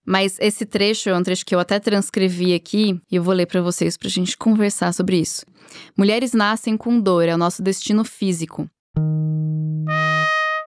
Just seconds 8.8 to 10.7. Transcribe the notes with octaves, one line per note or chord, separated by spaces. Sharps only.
D#3
D#5